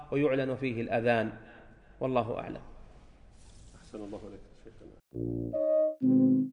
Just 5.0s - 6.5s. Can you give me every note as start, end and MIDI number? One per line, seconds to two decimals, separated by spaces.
5.14 5.47 34
5.53 5.87 63
5.53 5.87 73
5.53 5.87 75
6.02 6.42 47
6.02 6.42 51
6.02 6.42 56
6.02 6.42 60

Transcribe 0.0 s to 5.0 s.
ويعلن فيه الأذان. والله أعلم. أحسن الله عليك شيخنا.